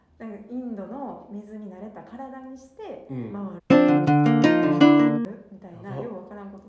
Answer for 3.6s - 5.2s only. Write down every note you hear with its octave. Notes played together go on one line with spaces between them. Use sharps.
F3 C4 D4
D3
D3
A#3
F3 D#4 F4
D3
D3 D4 E4
A#3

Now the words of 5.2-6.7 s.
るみたいな、やば。ようわからんこと。